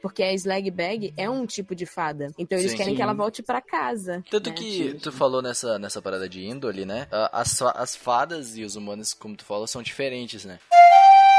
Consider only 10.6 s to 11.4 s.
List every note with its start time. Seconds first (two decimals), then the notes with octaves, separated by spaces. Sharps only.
10.72 F5
10.91 G5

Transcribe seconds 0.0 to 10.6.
Porque a slag bag é um tipo de fada. Então, eles Sim. querem que ela volte pra casa. Tanto né? que Sim, tu falou nessa, nessa parada de índole, né? Ah, As, as fadas e os humanos, como tu falou, são diferentes, né?